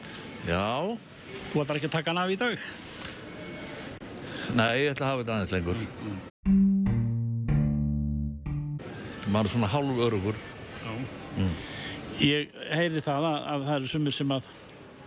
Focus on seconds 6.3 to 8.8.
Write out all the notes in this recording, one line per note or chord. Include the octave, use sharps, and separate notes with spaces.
G3
A#2
D2
D3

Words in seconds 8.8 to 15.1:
Maður er svona hálf örugur. Já. Mm. Ég heyri það að, að það eru sumir sem að